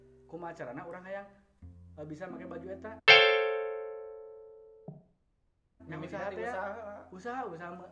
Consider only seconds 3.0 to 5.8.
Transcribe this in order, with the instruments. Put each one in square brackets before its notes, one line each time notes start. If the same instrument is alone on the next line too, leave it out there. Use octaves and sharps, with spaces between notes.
[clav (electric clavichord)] A4 C5 C#5 F5 G5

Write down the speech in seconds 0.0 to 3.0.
kumaha carana urang hayang eh, bisa pakai baju eta?